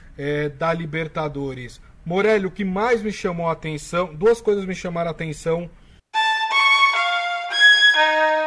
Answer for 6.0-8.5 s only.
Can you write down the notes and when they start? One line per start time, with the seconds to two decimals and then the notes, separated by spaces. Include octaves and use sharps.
6.14 A5
6.51 C#6
6.95 F5
7.51 G#6
7.96 D#4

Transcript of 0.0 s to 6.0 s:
é, da Libertadores. Morelli, o que mais me chamou a atenção, duas coisas me chamaram a atenção